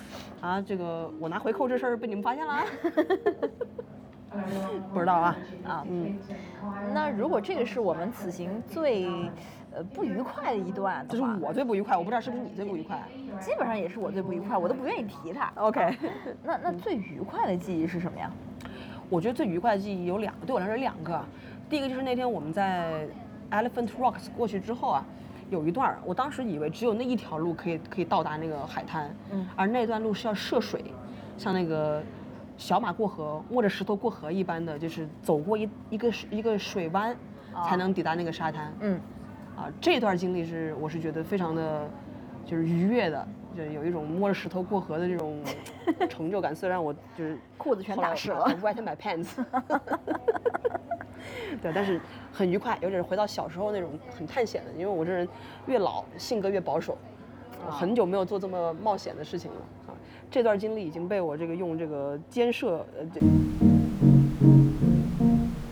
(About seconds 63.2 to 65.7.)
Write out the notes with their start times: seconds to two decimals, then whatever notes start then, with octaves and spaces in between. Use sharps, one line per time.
63.21 F#2 D#3 G3 A#3 D#4
63.61 F#2 D#3 G3 A#3 D#4
64.01 C#3 F#3 A#3 D#4
64.41 C#3 F#3 A#3 D#4
64.80 D2 D3 F3 A#3
65.20 D2 D3 F3 A#3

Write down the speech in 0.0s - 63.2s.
啊，这个我拿回扣这事儿被你们发现了。不知道啊啊嗯，那如果这个是我们此行最呃不愉快的一段，就是我最不愉快，我不知道是不是你最不愉快，基本上也是我最不愉快，我都不愿意提它。OK，那那最愉快的记忆是什么呀？我觉得最愉快的记忆有两个，对我来说两个。第一个就是那天我们在 Elephant Rocks 过去之后啊，有一段我当时以为只有那一条路可以可以到达那个海滩，嗯，而那段路是要涉水，像那个。小马过河，摸着石头过河一般的，就是走过一一个一个水湾，才能抵达那个沙滩。嗯，啊，这段经历是我是觉得非常的，就是愉悦的，就有一种摸着石头过河的这种成就感。虽然我就是裤子全打湿了，wet my pants。对，但是很愉快，有点回到小时候那种很探险的。因为我这人越老性格越保守，很久没有做这么冒险的事情了。这段经历已经被我这个用这个肩摄呃